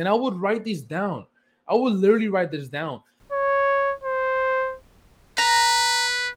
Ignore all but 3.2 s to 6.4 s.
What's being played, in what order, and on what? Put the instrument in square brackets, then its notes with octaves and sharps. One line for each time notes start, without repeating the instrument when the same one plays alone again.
[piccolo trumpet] C#5
C5
[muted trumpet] B4 [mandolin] A#5